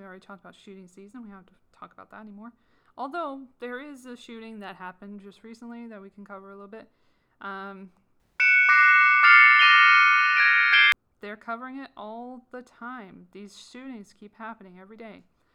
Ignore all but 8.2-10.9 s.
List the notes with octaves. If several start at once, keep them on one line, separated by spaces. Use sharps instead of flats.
F#6 C#7 D7 E7
D6 F#6 A#6 C7
D6 F6 A6 C7 C#7 F7
D6 A#6 D#7 F7 G7
G#6 A#6 D7
G6 G#6 C7 D7 E7 G7